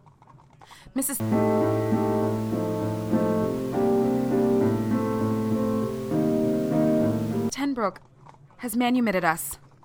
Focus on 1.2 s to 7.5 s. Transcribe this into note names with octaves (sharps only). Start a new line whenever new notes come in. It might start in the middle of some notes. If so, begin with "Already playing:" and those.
Already playing: A2
A3 D#4 G4
A2
A3 D#4 G4
A2
F3 A3 D#4
A2
F3 A3 D#4
C3
G3 A#3 D4 G4
C3
G3 A#3 D4 G4
A2
A3 C4
A2
A3 C4
C3
D#3 G3 A#3 D#4
C3
D#3 G3 A#3 D#4
A2
G3 A#3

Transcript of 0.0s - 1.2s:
Mrs.